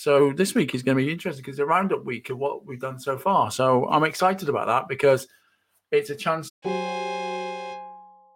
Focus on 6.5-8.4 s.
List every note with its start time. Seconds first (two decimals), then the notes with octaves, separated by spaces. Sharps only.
6.65 F#3 F#4 G4 C5 G#5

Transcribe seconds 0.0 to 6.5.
So this week is going to be interesting because it's a roundup week of what we've done so far. So I'm excited about that because it's a chance